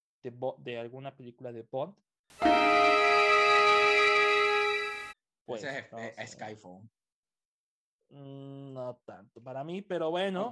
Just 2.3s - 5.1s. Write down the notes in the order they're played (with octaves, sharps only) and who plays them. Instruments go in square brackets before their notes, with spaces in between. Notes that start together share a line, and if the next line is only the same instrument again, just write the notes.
[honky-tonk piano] D#4 F5 [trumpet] G#4 [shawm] D#5 [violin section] E6 B6 D7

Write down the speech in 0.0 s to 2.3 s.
de, de alguna película de Bond.